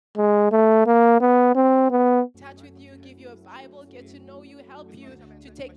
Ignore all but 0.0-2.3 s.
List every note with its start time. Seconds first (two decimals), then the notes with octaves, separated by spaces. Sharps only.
0.17 G#3
0.52 A3
0.86 A#3
1.21 B3
1.55 C4
1.90 B3